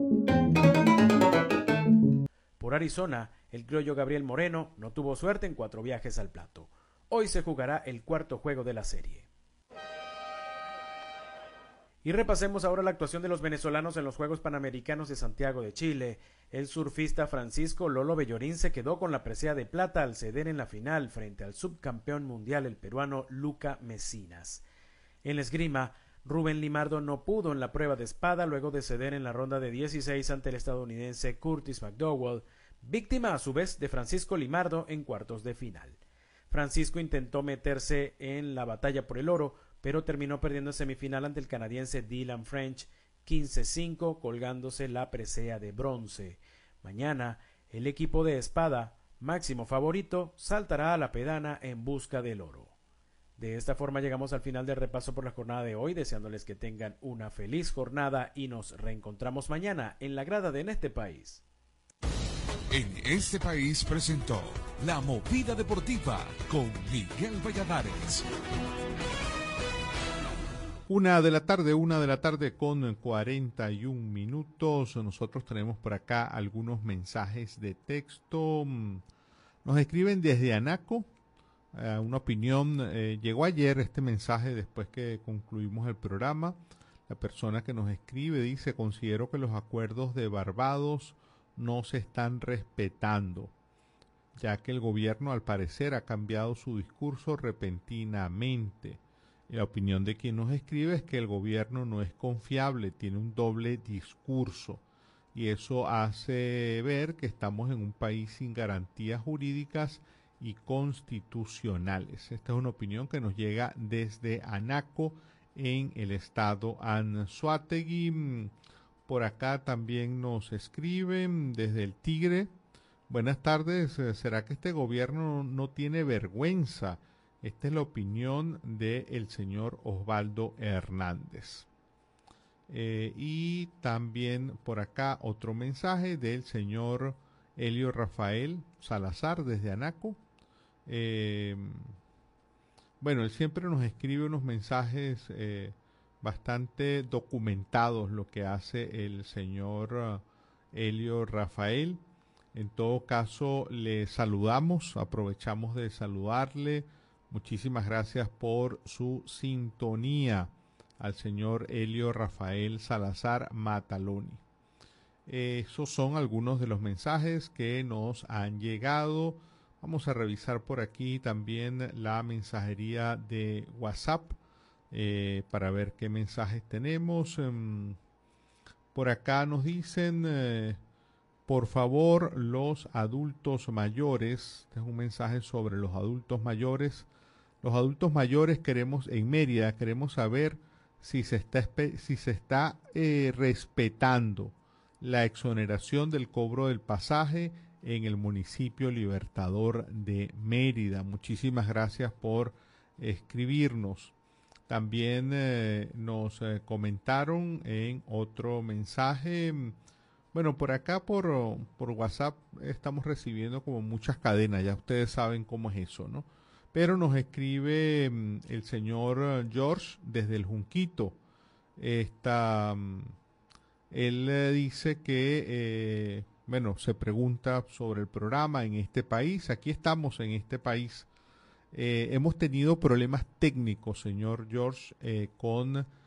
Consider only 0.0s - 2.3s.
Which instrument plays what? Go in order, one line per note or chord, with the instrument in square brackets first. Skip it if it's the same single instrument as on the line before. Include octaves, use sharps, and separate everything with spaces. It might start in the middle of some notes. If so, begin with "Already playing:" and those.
Already playing: [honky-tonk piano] C#4
G#3
[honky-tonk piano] E2 [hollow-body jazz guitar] C4
[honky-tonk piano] E3
[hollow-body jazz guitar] D#4
[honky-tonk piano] E3 [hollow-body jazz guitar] C#4
[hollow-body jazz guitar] D#4
[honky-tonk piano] A3
[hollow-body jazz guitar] E4
[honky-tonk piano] A2 [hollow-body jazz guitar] G#3
[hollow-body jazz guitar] G#3
[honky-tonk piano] C#4
[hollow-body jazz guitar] F#3
[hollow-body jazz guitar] E3 [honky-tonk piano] C4
[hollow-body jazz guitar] G#3 [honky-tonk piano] D#4
[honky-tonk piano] D#3 [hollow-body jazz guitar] A3
[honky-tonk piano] A3
C#3